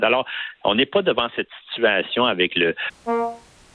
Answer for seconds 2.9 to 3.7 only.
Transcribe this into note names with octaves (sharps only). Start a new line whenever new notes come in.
A#3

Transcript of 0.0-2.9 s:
Alors, on n'est pas devant cette situation avec le,